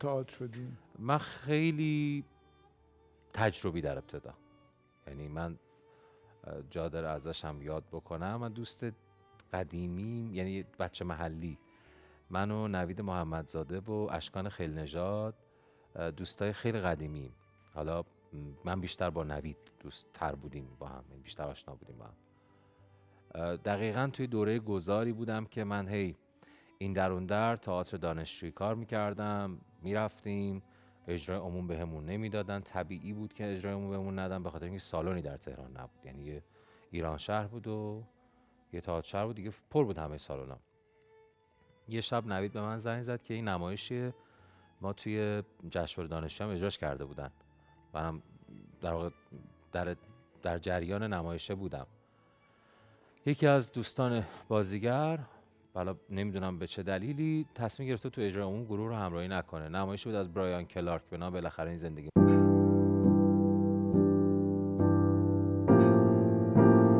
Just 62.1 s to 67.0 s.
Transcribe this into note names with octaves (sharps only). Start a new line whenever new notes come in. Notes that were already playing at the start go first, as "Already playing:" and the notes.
G2 E3 G3 D4 G4
G2 E3 G3 D4 G4
G2 E3 G3 D4 G4
G2 E3 G3 D4 G4
A2 F3 A#3 C#4 G4
A2 F3 A#3 C#4 G4